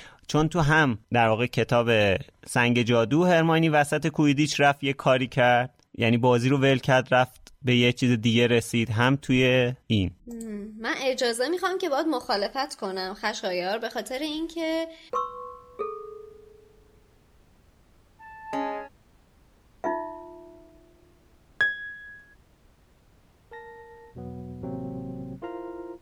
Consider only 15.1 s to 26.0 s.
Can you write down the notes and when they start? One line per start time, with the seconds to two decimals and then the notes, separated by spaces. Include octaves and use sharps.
15.13 B4 C6 C#6 E6
15.79 G#4 A4
18.21 A5
18.53 G#3 C#4
19.84 D#4 F4 E5
21.61 G#6
23.51 A#4 A5 A#6
24.15 E2 B2 F#3 B3
24.62 A1 C3 F#3 A#3 C4
25.42 E4 F4 A#4 C5 F5 A#5